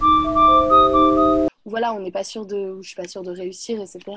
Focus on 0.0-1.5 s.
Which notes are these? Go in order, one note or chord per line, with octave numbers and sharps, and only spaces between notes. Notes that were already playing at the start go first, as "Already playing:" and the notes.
D#4 D6
E5
D6
C5
G4 D#6
D#4 D6
E5 D#6